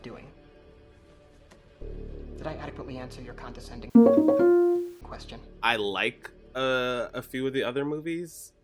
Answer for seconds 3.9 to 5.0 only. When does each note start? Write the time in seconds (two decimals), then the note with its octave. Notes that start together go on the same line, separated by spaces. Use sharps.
3.95 A#3
4.06 C#5
4.17 D#4
4.28 C#5
4.39 F4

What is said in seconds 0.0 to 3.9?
doing. Did I adequately answer your condescending